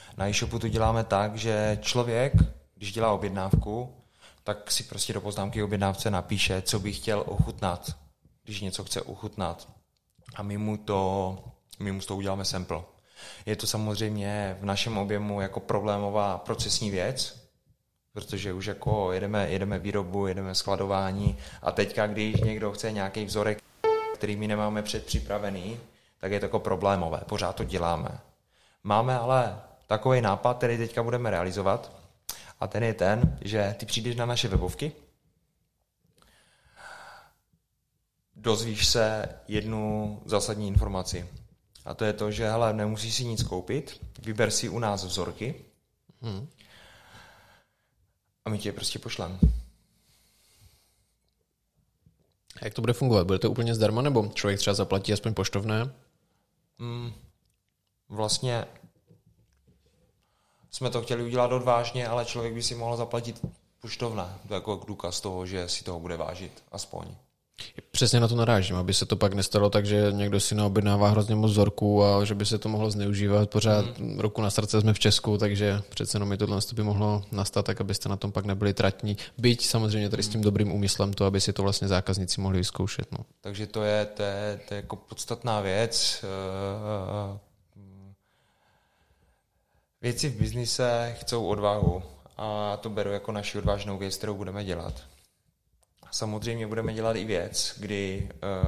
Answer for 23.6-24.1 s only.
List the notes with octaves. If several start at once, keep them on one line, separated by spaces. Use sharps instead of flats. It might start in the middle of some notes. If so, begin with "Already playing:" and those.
A4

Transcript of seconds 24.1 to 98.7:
který my nemáme předpřipravený, tak je to jako problémové, pořád to děláme. Máme ale takový nápad, který teďka budeme realizovat, a ten je ten, že ty přijdeš na naše webovky, dozvíš se jednu zásadní informaci. A to je to, že hele, nemusíš si nic koupit, vyber si u nás vzorky hmm. a my tě je prostě pošlem. A jak to bude fungovat? Bude to úplně zdarma, nebo člověk třeba zaplatí aspoň poštovné? Hmm. Vlastně jsme to chtěli udělat odvážně, ale člověk by si mohl zaplatit poštovné, to jako důkaz toho, že si toho bude vážit, aspoň. Přesně na to narážím, aby se to pak nestalo tak, že někdo si naobjednává hrozně moc vzorků a že by se to mohlo zneužívat. Pořád mm. ruku na srdce jsme v Česku, takže přece jenom mi tohle by mohlo nastat, tak abyste na tom pak nebyli tratní. Byť samozřejmě tady s tím dobrým úmyslem to, aby si to vlastně zákazníci mohli vyzkoušet. No. Takže to je, to je, to je jako podstatná věc. Věci v biznise chcou odvahu a to beru jako naši odvážnou věc, kterou budeme dělat. Samozřejmě budeme dělat i věc, kdy